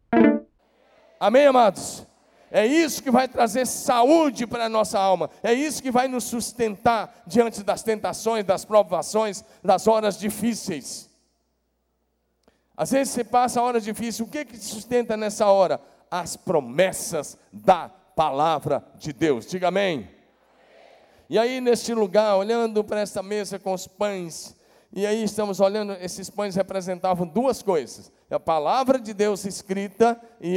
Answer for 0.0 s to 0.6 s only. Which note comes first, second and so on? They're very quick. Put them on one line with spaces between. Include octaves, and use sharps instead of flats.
A#3 E4 A3 D4